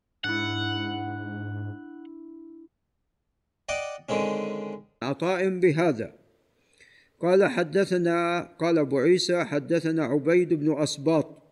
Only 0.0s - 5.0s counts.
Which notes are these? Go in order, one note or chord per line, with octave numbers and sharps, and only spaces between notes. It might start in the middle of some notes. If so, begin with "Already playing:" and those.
G#2 D4 E4 F#5
D5 D#5 F#5 G5 D6
D3 D#3 G#3 C4 C#4